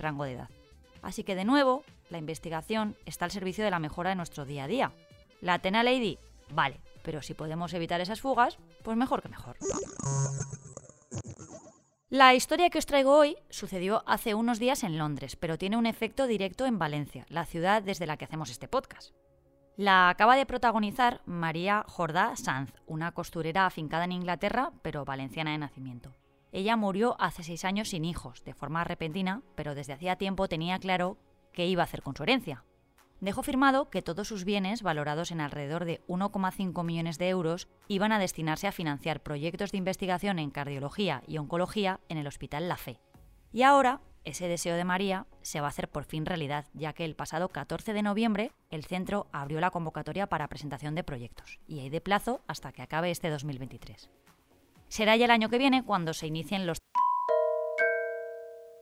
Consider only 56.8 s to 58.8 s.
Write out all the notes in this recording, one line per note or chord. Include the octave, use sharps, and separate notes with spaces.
B5 C6
A#4 D#5 E5
A#4 E5 G6 C#7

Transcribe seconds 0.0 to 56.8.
rango de edad. Así que de nuevo, la investigación está al servicio de la mejora de nuestro día a día. La Atena Lady, vale, pero si podemos evitar esas fugas, pues mejor que mejor. La historia que os traigo hoy sucedió hace unos días en Londres, pero tiene un efecto directo en Valencia, la ciudad desde la que hacemos este podcast. La acaba de protagonizar María Jordá Sanz, una costurera afincada en Inglaterra, pero valenciana de nacimiento. Ella murió hace seis años sin hijos, de forma repentina, pero desde hacía tiempo tenía claro qué iba a hacer con su herencia dejó firmado que todos sus bienes, valorados en alrededor de 1,5 millones de euros, iban a destinarse a financiar proyectos de investigación en cardiología y oncología en el Hospital La Fe. Y ahora, ese deseo de María se va a hacer por fin realidad, ya que el pasado 14 de noviembre el centro abrió la convocatoria para presentación de proyectos, y hay de plazo hasta que acabe este 2023. Será ya el año que viene cuando se inicien los